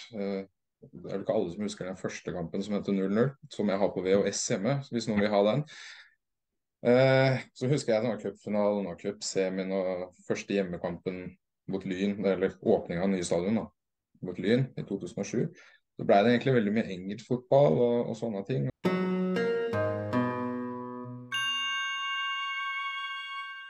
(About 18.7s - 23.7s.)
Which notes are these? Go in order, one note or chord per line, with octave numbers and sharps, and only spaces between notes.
F#3
A#3
G#2
B2
C#6 G6 F7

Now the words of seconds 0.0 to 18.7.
Det er vel ikke alle som husker den første kampen som heter 0-0, som jeg har på VHS hjemme, hvis noen vil ha den. Eh, så husker jeg denne cupfinalen og cupsemien og første hjemmekampen mot Lyn, eller åpninga av nye stadion da, mot Lyn i 2007. Så ble det egentlig veldig mye engelsk fotball og, og sånne ting.